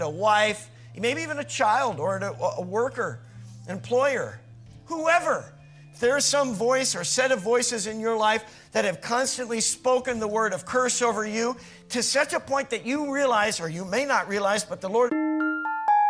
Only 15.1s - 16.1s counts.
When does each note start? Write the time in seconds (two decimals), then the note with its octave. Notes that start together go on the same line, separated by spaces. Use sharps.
15.11 D#4
15.40 F6
15.65 A5
15.88 G#5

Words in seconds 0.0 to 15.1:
a wife, maybe even a child or a worker, employer, whoever. If there is some voice or set of voices in your life that have constantly spoken the word of curse over you to such a point that you realize, or you may not realize, but the Lord